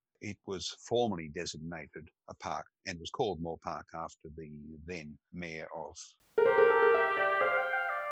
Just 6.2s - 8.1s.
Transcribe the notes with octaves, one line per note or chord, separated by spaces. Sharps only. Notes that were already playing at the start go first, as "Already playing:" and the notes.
A#4
G4 C5
A#4
A4
A#4
E5
D5
C5 F5
G5
F5
D5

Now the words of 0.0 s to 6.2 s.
it was formally designated a park and was called Moore Park after the then mayor of,